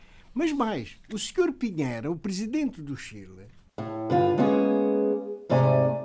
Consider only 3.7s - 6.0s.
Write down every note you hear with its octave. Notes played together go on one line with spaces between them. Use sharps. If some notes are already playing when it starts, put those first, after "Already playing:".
A2
G2 D3 F4
G#3 A#3 B3 C#4 G#4
G#2 C3 A3 D5 G#5 A#5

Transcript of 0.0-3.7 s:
Mas mais, o senhor Pinheira, o presidente do Chile,